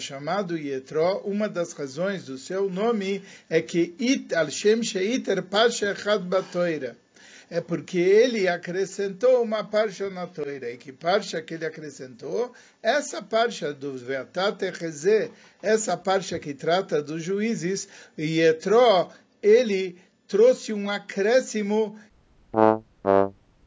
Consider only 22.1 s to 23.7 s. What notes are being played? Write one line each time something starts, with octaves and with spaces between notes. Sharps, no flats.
A2
G2